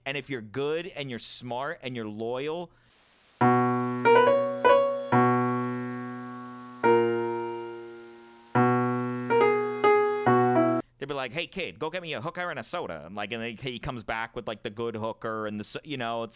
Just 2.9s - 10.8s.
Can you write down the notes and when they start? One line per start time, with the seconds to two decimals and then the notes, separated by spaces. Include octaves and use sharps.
3.41 B2
4.05 A#4
4.15 B4
4.27 C#5
4.65 B4
4.69 C#5
5.12 B2
6.83 A#2 A#4
8.55 B2
9.30 A#4
9.41 G#4
9.84 G#4
10.26 B2 F#4
10.55 E4